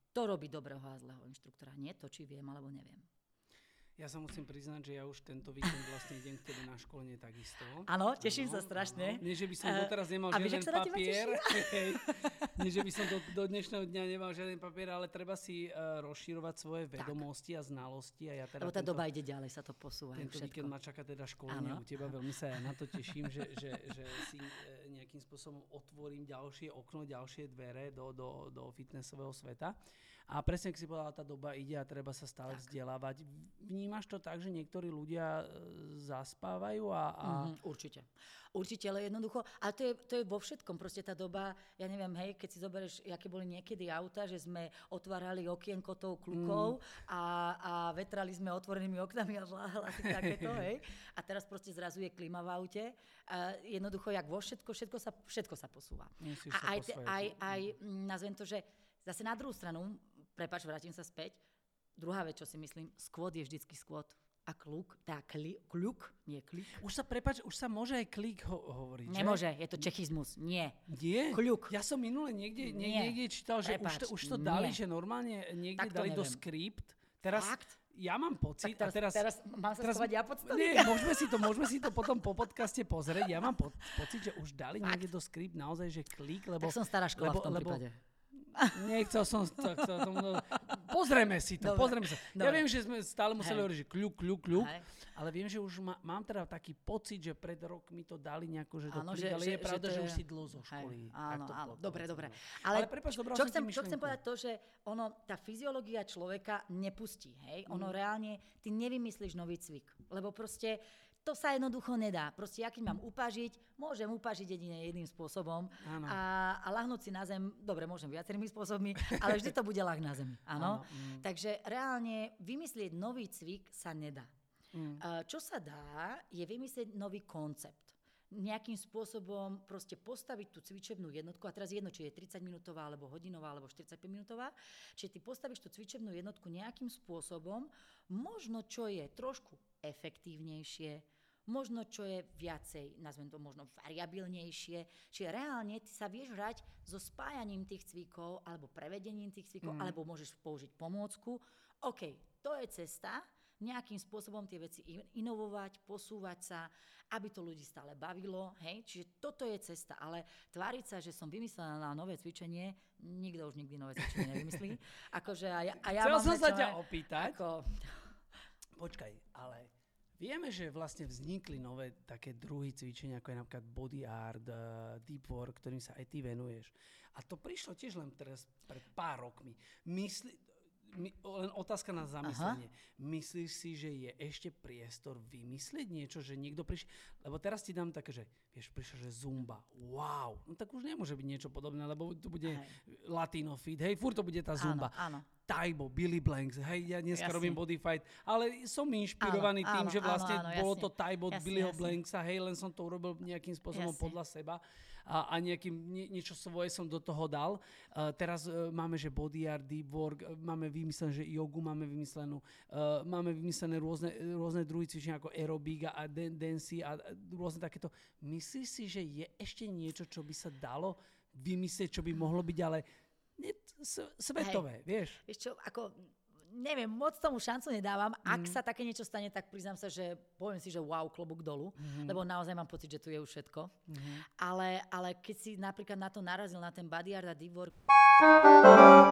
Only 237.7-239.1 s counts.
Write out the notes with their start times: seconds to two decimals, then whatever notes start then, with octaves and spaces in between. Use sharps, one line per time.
237.89 G#5 C#6
238.21 D#4
238.44 D4 G4
238.64 G3 A3 C5
238.76 G3 C#4 D6